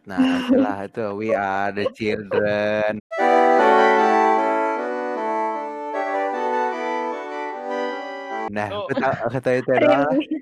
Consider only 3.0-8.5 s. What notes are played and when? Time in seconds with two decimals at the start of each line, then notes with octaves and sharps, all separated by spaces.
3.12 E5
3.18 B3 E4 G4 D5 F#5
3.58 A3 C#4 F#4 A4 D5 F#5
3.77 G5 B5
3.97 A3 E4 G4 F#5 A5
4.36 C#4 E4 A4
4.76 B3 D4 F#4
5.15 A3 E4 A4
5.53 D4 A4
5.93 D4 G4 C#5 E5
6.06 C#5
6.13 B4 D5
6.32 B3 F#4 A4 F#5 A5
6.52 F#5 A5
6.71 B3 E4 A4 B5 D6
7.11 D4 F#4 A4 A5 C#6
7.31 B5 D6
7.50 B3 D4 G4
7.69 G5 B5
7.90 C#4 G4
8.29 A3 E4 G4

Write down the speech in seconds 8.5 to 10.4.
Nah, Oh. kata kata itu doang.